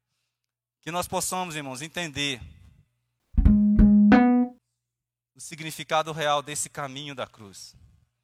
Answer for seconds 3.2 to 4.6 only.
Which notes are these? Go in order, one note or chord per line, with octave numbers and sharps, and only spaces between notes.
B3
G#3
G#3
B3